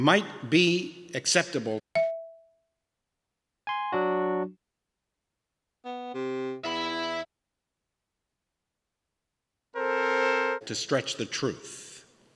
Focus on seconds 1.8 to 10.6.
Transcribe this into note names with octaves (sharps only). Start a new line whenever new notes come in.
E5
G#5 C6
F#3 D4 F#4
B3
C3
E2 E5 B5
C4 A4 A#4 C5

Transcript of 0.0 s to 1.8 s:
might be acceptable